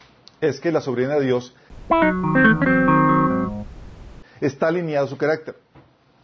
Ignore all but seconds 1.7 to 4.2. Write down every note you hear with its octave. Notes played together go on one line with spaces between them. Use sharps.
E4
F#3 D#4
D#3
C4
E2 A3
C#4
F#3 C4
D#3
F#3
G#2